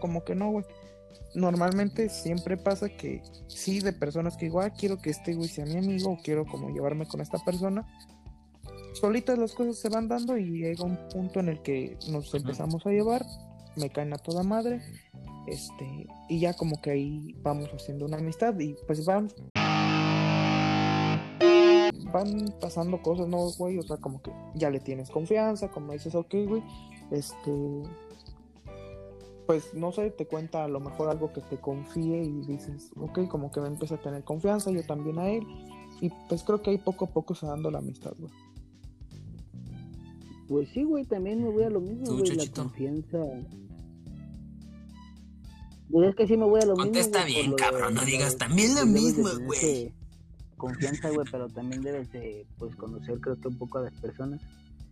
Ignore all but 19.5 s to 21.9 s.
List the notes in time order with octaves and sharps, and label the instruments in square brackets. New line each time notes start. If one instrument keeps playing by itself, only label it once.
[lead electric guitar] G#2 D#3
[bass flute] F4 [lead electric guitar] G#4 D#5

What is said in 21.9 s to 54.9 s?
van pasando cosas, ¿no, güey? O sea, como que ya le tienes confianza, como dices, ok, güey, este, pues no sé, te cuenta a lo mejor algo que te confíe y dices, ok, como que me empieza a tener confianza, yo también a él. Y pues creo que ahí poco a poco se va dando la amistad, güey. Pues sí, güey, también me voy a lo mismo, güey, la confianza. Pues es que sí me voy a lo Contesta mismo. güey, bien, de- cabrón, no digas también lo pues mismo, güey. Confianza, güey, pero también debes de, pues, conocer, creo que un poco a las personas.